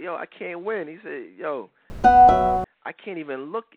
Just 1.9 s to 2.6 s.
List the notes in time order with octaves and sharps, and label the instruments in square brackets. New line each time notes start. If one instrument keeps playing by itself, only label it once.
[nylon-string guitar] B3 F#5
F#3 E5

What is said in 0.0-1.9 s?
yo, I can't win. He said, yo